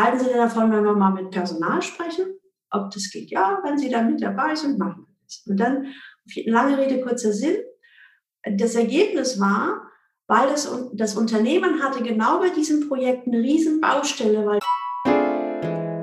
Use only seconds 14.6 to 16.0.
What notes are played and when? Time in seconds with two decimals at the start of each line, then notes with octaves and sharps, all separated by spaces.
14.61 B5 C#6 E6
15.05 A3 C4 D4 F4 G#4 C5
15.62 E3 G#3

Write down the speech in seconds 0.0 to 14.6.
halten Sie denn davon, wenn wir mal mit Personal sprechen? Ob das geht? Ja, wenn Sie da mit dabei sind, machen Und dann, lange Rede, kurzer Sinn, das Ergebnis war, weil das, das Unternehmen hatte genau bei diesem Projekt eine riesen Baustelle, weil